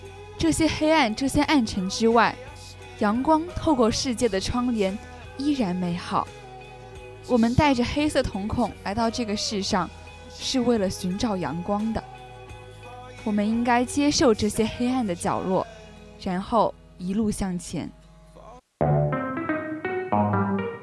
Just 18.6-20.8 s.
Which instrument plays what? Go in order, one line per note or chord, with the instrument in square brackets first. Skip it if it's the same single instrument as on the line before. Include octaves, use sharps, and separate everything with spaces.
[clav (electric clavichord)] D2
C4
E4
D#4
F#4
G#2
G3
A#4